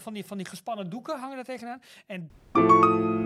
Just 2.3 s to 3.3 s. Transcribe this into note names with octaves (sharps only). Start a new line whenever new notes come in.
A2 F3 A3 D6
C#6
D#6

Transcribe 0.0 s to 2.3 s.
van die, van die gespannen doeken hangen daar tegenaan. En